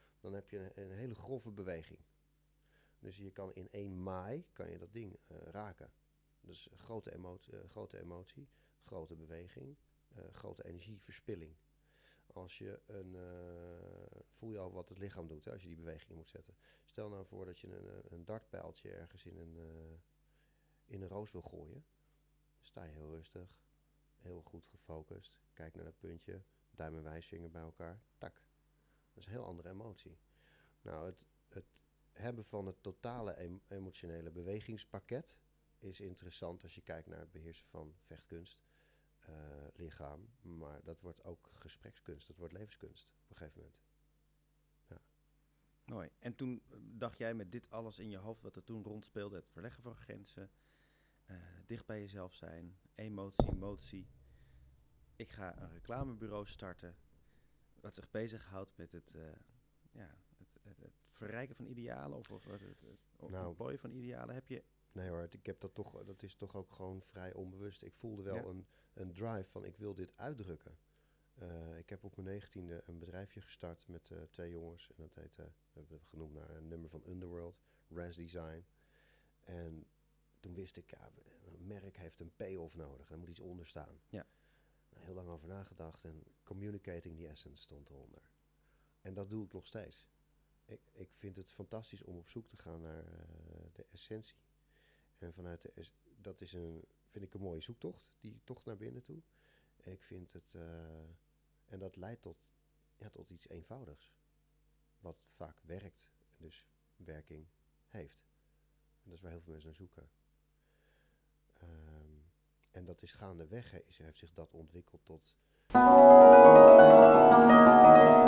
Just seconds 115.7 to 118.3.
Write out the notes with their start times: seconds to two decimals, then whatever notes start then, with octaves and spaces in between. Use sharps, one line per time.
115.75 B2 B3
115.86 C#4
115.91 B2
115.98 E4
116.09 B2 G#4
116.21 A#4
116.27 A#3
116.32 B4
116.44 D#3 C#5
116.55 D#5
116.61 A#3
116.68 E5
116.78 D#3 F#5
116.90 E5
116.97 A#3
117.02 E5
117.14 B2
117.31 A#3
117.49 A#3 D#5
117.66 B2
117.84 D#3 D#5
117.95 D#5
118.01 D#3
118.06 E5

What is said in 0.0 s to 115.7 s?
dan heb je een, een hele grove beweging. Dus je kan in één maai kan je dat ding eh, raken. Dus grote emotie, eh, grote, emotie grote beweging, eh, grote energieverspilling. Als je een, eh, voel je al wat het lichaam doet hè, als je die beweging moet zetten. Stel nou voor dat je een, eh, een dartpijltje ergens in een, eh, in een roos wil gooien. Sta je heel rustig, heel goed gefocust. Kijk naar dat puntje, duim en wijsvinger bij elkaar. Tak. Dat is een heel andere emotie. Nou, het, het hebben van het totale em- emotionele bewegingspakket is interessant als je kijkt naar het beheersen van vechtkunst, eh, lichaam. Maar dat wordt ook gesprekskunst, dat wordt levenskunst op een gegeven moment. Mooi. En toen eh, dacht jij met dit alles in je hoofd, wat er toen rondspeelde, het verleggen van grenzen, eh, dicht bij jezelf zijn, emotie, motie. Ik ga een reclamebureau starten, wat zich bezighoudt met het, eh, ja, het, het, het verrijken van idealen of, of het, het, het Nou. ontplooien van idealen. Heb je, Nee hoor, ik heb dat toch, dat is toch ook gewoon vrij onbewust. Ik voelde wel Ja. een, een drive van ik wil dit uitdrukken. Eh, ik heb op mijn negentiende een bedrijfje gestart met eh, twee jongens. En dat heet, eh, we hebben we genoemd naar een nummer van Underworld, Res Design. En toen wist ik, ja, een merk heeft een payoff nodig. Er moet iets onder staan. Ja. Nou, heel lang over nagedacht en communicating the essence stond eronder. En dat doe ik nog steeds. Ik, ik vind het fantastisch om op zoek te gaan naar de essentie. En vanuit de, dat is een, vind ik een mooie zoektocht, die tocht naar binnen toe. Ik vind het, eh, en dat leidt tot, ja, tot iets eenvoudigs. Wat vaak werkt, dus werking heeft. En dat is waar heel veel mensen naar zoeken. Ehm, en dat is gaandeweg, is, heeft zich dat ontwikkeld tot,